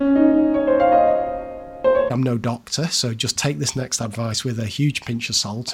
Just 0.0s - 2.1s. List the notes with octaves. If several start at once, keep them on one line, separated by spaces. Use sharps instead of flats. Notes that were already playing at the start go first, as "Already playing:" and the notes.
Already playing: C#4
D#4
C#5
C5
F5
D#5
C5
C#5